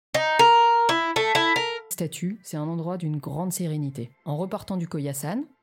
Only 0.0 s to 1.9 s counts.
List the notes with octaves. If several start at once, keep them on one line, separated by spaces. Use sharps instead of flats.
D#4
A#4
E4
A3
E4
A#4